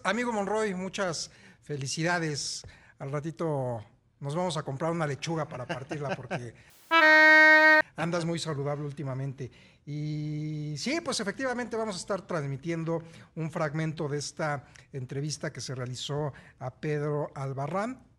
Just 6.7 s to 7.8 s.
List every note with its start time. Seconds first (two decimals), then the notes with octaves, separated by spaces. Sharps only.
6.92 E4
7.01 D#4